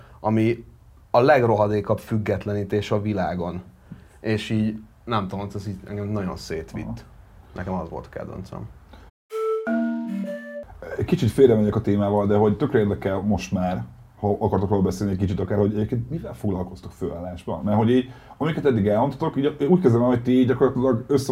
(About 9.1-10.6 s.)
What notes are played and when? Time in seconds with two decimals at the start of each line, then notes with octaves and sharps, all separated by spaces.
9.31 A4
9.67 A#3 D#4
10.07 G3
10.25 D5